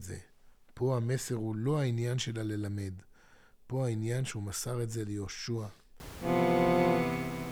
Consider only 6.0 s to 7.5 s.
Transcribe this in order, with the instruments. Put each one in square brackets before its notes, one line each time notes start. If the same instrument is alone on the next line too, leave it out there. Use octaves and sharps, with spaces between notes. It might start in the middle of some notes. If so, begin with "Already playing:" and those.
[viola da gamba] C3 E3 B3 [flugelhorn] F3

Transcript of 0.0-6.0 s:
זה? פה המסר הוא לא העניין של הללמד, פה העניין שהוא מסר את זה ליהושע.